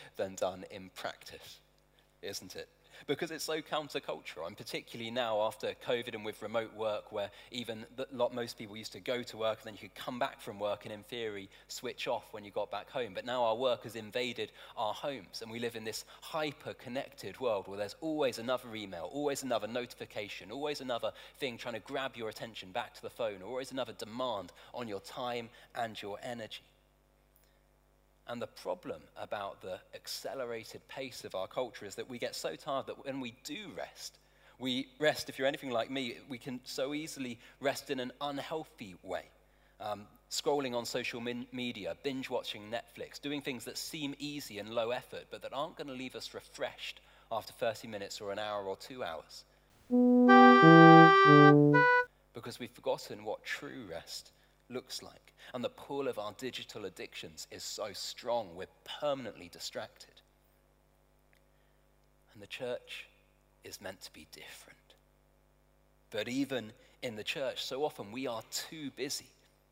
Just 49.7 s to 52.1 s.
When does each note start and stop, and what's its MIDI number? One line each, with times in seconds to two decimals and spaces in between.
49.92 50.55 59
50.28 51.49 67
50.28 51.49 79
50.63 51.04 52
51.27 51.77 50
51.74 52.00 71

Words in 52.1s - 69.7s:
because we've forgotten what true rest looks like. And the pull of our digital addictions is so strong, we're permanently distracted. And the church is meant to be different. But even in the church, so often we are too busy.